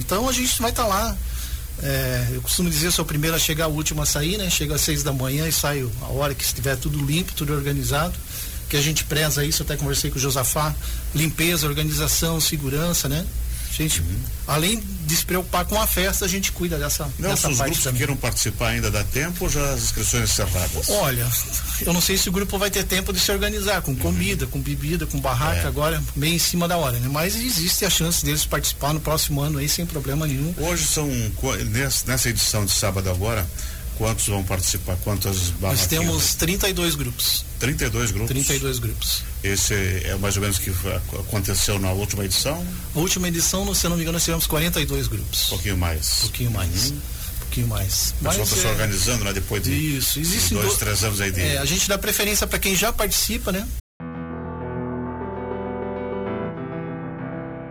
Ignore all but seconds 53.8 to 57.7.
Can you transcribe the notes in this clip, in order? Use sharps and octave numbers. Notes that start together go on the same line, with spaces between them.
E2
E2
E1
E1
B2
E2
E1
E1
G3
B3
G3
B3
G3
B3
G3
A2
E3
C3
E3
C3
C2
C2
E3